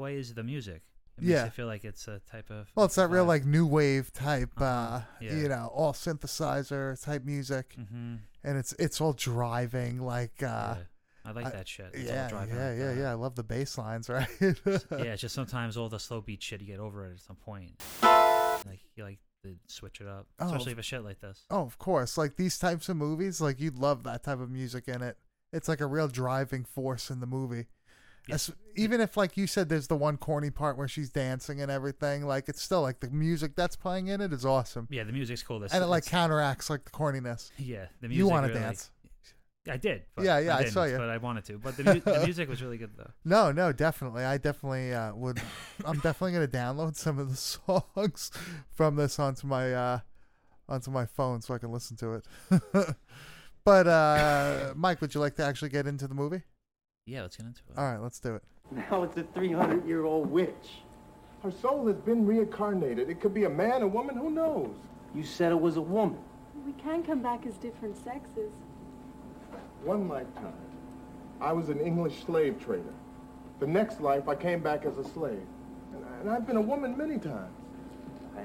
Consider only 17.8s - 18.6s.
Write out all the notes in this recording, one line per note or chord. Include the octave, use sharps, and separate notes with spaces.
F4 A4 B4 E5